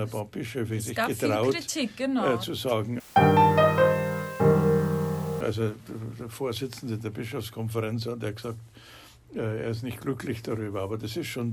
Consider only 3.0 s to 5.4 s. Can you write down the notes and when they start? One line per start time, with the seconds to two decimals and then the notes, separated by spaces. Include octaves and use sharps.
3.16 G2 D#3 G3 G5
3.37 A5
3.58 D#5
3.78 C5
4.40 F#2 D#3 G3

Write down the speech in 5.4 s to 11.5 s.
Also der Vorsitzende der Bischofskonferenz hat ja gesagt, äh, er ist nicht glücklich darüber, aber das ist schon